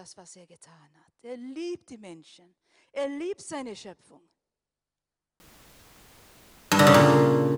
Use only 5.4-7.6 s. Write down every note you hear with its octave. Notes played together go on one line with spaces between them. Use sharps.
G2
D3
C#3
A#2